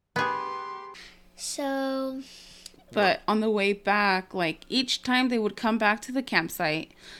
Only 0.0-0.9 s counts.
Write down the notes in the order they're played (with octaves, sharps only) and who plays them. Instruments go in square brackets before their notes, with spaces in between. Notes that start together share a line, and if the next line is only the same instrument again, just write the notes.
[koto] B3 G#4 [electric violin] G4 C6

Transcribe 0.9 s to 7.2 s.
So But on the way back, like each time they would come back to the campsite,